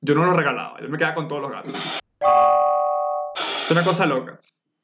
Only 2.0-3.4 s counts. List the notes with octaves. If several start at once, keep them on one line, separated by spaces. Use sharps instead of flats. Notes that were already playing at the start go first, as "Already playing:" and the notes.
D5 F#5 G5 C#6 D#6